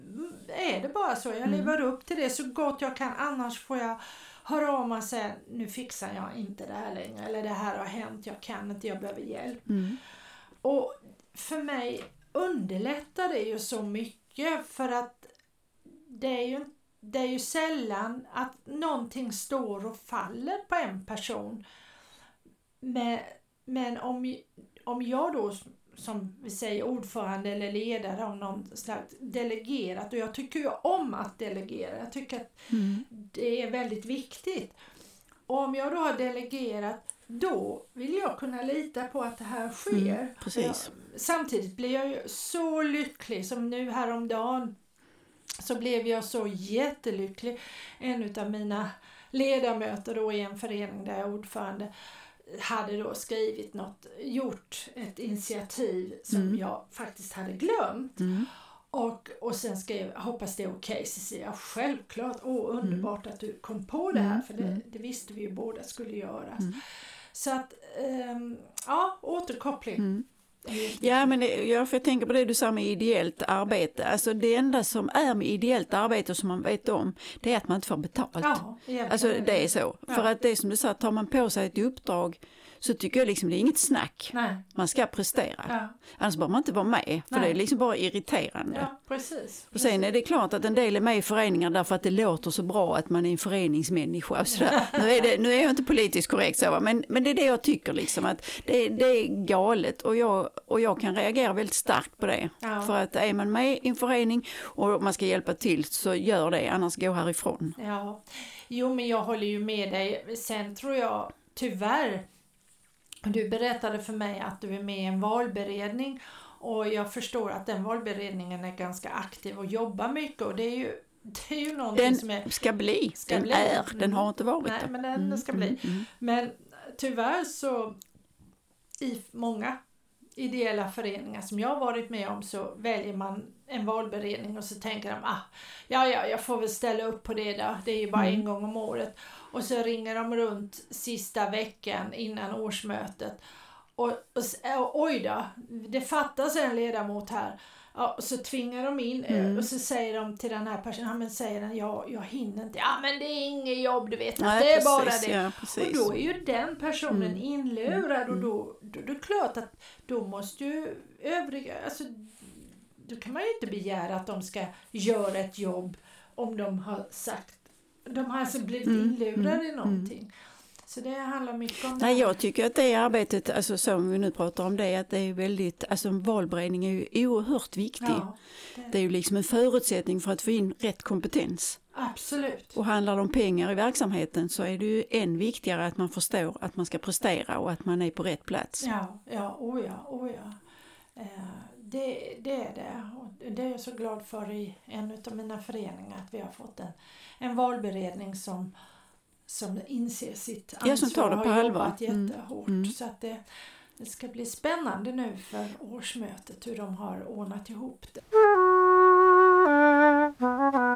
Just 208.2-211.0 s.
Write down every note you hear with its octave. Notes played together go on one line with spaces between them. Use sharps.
A4
G#4
F#4
D4
B3
C#4
C#4
B3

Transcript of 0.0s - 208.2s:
är det bara så, jag mm. lever upp till det så gott jag kan annars får jag höra av mig och säga nu fixar jag inte det här längre eller det här har hänt, jag kan inte, jag behöver hjälp. Mm. Och för mig underlättar det ju så mycket för att det är ju det är ju sällan att någonting står och faller på en person. Men, men om, om jag då som vi säger ordförande eller ledare av någon slags delegerat och jag tycker ju om att delegera. Jag tycker att mm. det är väldigt viktigt. Och om jag då har delegerat då vill jag kunna lita på att det här sker. Mm. Jag, samtidigt blir jag ju så lycklig som nu häromdagen så blev jag så jättelycklig. En av mina ledamöter då i en förening där jag är ordförande hade då skrivit något, gjort ett initiativ som mm. jag faktiskt hade glömt. Mm. Och, och sen skrev hoppas det är okej okay, Cecilia. Självklart, åh underbart mm. att du kom på det här mm. för det, mm. det, visste vi ju båda skulle göras. Mm. Så att, ähm, ja, återkoppling. Ja, men jag tänker på det du sa med ideellt arbete. Alltså det enda som är med ideellt arbete som man vet om, det är att man inte får betalt. Ja, alltså det är så. Ja. För att det är som du sa, tar man på sig ett uppdrag så tycker jag liksom det är inget snack. Nej. Man ska prestera. Ja. Annars bör man inte vara med, för Nej. det är liksom bara irriterande. Ja, precis. Och sen är det klart att en del är med i föreningar därför att det låter så bra att man är en föreningsmänniska. Nu, är det, nu är jag inte politiskt korrekt så, men, men det är det jag tycker liksom att det, det är galet och jag, och jag kan reagera väldigt starkt på det. Ja. För att är man med i en förening och man ska hjälpa till så gör det, annars gå härifrån. Ja, jo men jag håller ju med dig. Sen tror jag tyvärr, du berättade för mig att du är med i en valberedning och jag förstår att den valberedningen är ganska aktiv och jobbar mycket och det är ju, det är ju någonting Den som är... ska bli, Ska den bli. är, den Mm. har inte varit Nej, det. men den ska bli. Men tyvärr så i många ideella föreningar som jag har varit med om så väljer man en valberedning och så tänker de ah, ja, ja, jag får väl ställa upp på det då. Det är ju bara en gång om året. Och så ringer de runt sista veckan innan årsmötet. Och, och, och oj då, det fattas en ledamot här. Ja, och så tvingar de in eh, och så säger de till den här personen, ja men säger den, ja, jag hinner inte. Ja men det är inget jobb du vet, Nej, det är bara precis, det. ja, och då är ju den personen inlurad och då, då, då är det klart att då måste ju övriga, alltså då kan man ju inte begära att de ska göra ett jobb om de har sagt, de har alltså blivit inlurade i någonting. Så det handlar mycket om det. Nej, jag tycker att det arbetet, alltså som vi nu pratar om det, att det är väldigt, alltså valberedning är ju oerhört viktig. Ja, det, Det är ju liksom en förutsättning för att få in rätt kompetens. absolut. Och handlar det om pengar i verksamheten så är det ju än viktigare att man förstår att man ska prestera och att man är på rätt plats. Ja, ja, oh ja, oh ja. Eh, det, det är det. Och det är jag så glad för i en av mina föreningar att vi har fått en, en valberedning som, som inser sitt ansvar Ja, som tar det och på har allvar. jobbat Mm, jättehårt. mm. Så att det, det ska bli spännande nu för årsmötet hur de har ordnat ihop det.